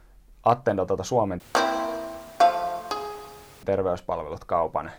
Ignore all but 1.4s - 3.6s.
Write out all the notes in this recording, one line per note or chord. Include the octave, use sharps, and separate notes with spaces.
A#3 C4 E4
F3 A3 F5
G#4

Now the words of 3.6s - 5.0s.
terveyspalvelut kaupan,